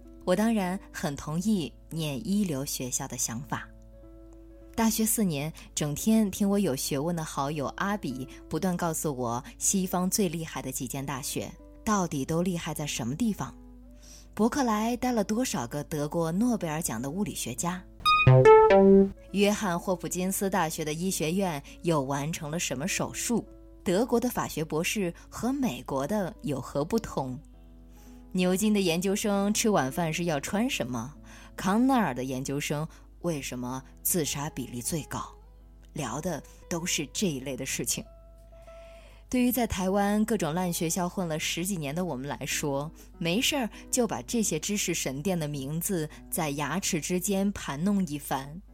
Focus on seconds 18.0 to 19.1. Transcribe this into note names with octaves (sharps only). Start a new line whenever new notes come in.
D#6
C3
A4
G3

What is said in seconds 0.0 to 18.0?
我当然很同意念一流学校的想法。大学四年，整天听我有学问的好友阿比不断告诉我西方最厉害的几间大学到底都厉害在什么地方。伯克莱待了多少个得过诺贝尔奖的物理学家？